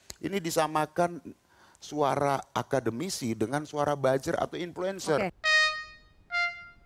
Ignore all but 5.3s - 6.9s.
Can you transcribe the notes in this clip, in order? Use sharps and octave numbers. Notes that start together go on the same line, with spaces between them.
D#5
F5